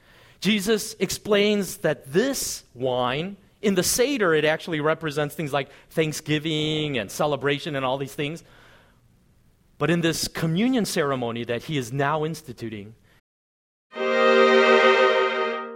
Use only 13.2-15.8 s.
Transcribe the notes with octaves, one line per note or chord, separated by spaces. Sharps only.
A#3 G4 A#4 C5 D#5